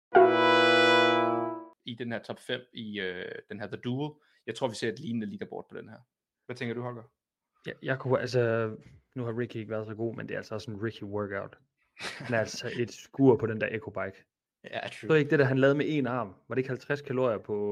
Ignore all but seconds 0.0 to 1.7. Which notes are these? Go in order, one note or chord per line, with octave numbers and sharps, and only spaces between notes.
A#2 E4 F#4 B4 F5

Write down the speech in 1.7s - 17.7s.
i den her top 5 i øh, den her The Duel. Jeg tror, vi ser et lignende leaderboard på den her. Hvad tænker du, Holger? Jeg, jeg kunne, altså, nu har Ricky ikke været så god, men det er altså også en Ricky workout. Han er altså et skur på den der Echo Bike. Ja, Så er ikke det, der han lavede med en arm. Var det ikke 50 kalorier på